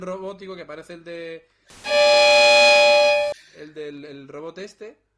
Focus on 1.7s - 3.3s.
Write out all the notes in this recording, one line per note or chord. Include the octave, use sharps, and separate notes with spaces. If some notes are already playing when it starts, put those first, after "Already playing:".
D5 G#5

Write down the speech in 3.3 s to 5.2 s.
el del el robot este,